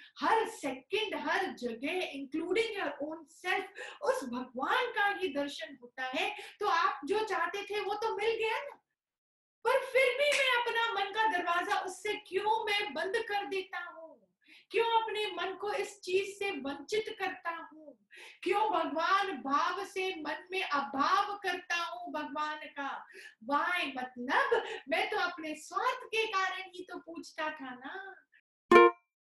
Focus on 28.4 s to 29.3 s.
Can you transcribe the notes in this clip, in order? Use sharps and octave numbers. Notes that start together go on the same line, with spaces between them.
F4 A#4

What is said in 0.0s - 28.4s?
हर सेकंड हर जगह इंक्लूडिंग योर ओन सेल्फ उस भगवान का ही दर्शन होता है तो आप जो चाहते थे, वो तो मिल गया ना। पर फिर भी मैं अपना मन का दरवाज़ा उससे क्यों मैं बंद कर देता हूँ? क्यों अपने मन को इस चीज़ से वंचित करता हूँ? क्यों भगवान भाव से मन में अभाव करता हूँ भगवान का? वाय मतलब मैं तो अपने स्वार्थ के कारण ही तो पूछता था ना।